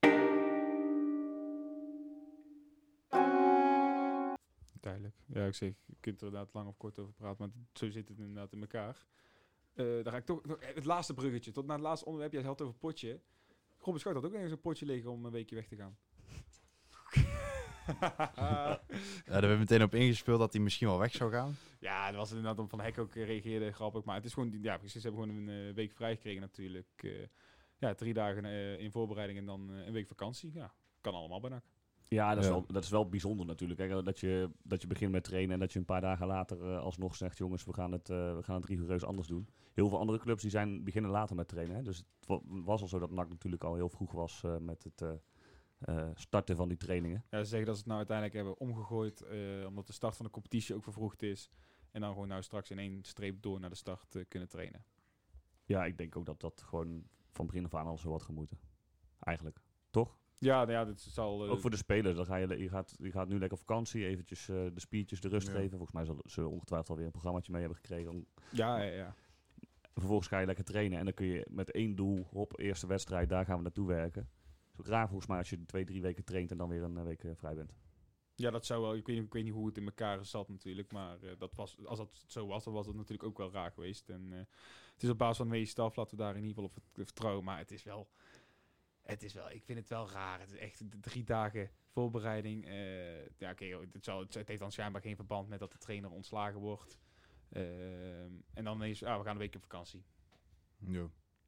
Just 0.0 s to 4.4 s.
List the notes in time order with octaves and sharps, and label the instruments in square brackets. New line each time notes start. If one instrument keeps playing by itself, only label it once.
[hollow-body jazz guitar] D4 D#4 G4 A#4
[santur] C4 F#4 G#5 [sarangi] C#4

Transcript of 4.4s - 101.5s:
Duidelijk. Ja, ik zeg, je kunt er inderdaad lang of kort over praten, maar zo zit het inderdaad in elkaar. Eh daar ga ik toch, nog- het laatste bruggetje, tot naar het laatste onderwerp. Jij had het over potje. Robin Schout had ook ergens een potje liggen om een weekje weg te gaan. Ja, daar hebben we meteen op ingespeeld dat hij misschien wel weg zou gaan. ja, dat was inderdaad om Van Hek ook eh, reageerde, grappig. Maar het is gewoon, ja precies, ze hebben gewoon een eh, week vrij gekregen natuurlijk. Eh, ja, drie dagen eh, in voorbereiding en dan eh, een week vakantie. Ja, kan allemaal bij NAC. Ja, dat is, Ja. Wel, dat is wel bijzonder natuurlijk. Kijk, dat, je, dat je begint met trainen en dat je een paar dagen later eh, alsnog zegt... jongens, we gaan, het, eh, we gaan het rigoureus anders doen. Heel veel andere clubs die zijn, beginnen later met trainen. Hè? Dus het wa- was al zo dat NAC natuurlijk al heel vroeg was eh, met het eh, eh, starten van die trainingen. Ja, ze zeggen dat ze het nou uiteindelijk hebben omgegooid, eh, omdat de start van de competitie ook vervroegd is. En dan gewoon nou straks in één streep door naar de start kunnen trainen. Ja, ik denk ook dat dat gewoon van begin af aan al zo had gemoeten. Eigenlijk. Toch? Ja, nou ja, dit zal... eh, Ook voor de spelers. Dan ga je, je, gaat, je gaat nu lekker op vakantie, eventjes eh, de spiertjes de rust Ja. geven. Volgens mij zullen ze ongetwijfeld alweer een programmaatje mee hebben gekregen. om- Ja, ja, ja. Vervolgens ga je lekker trainen en dan kun je met één doel, op eerste wedstrijd, daar gaan we naartoe werken. Zo raar volgens mij als je twee, drie weken traint en dan weer een eh, week vrij bent. Ja, dat zou wel. Ik weet, niet- ik weet niet hoe het in elkaar zat natuurlijk. Maar dat was, als dat zo was, dan was het natuurlijk ook wel raar geweest. En het is op basis van de medische staf, laten we daar in ieder geval op vert- vertrouwen. Maar het is wel. Het is wel, ik vind het wel raar. Het is echt drie dagen voorbereiding. eh, ja, oké, joh, het, zal, het, heeft dan schijnbaar geen verband met dat de trainer ontslagen wordt. Ehm, en dan is, ah, we gaan een week op vakantie. Ja,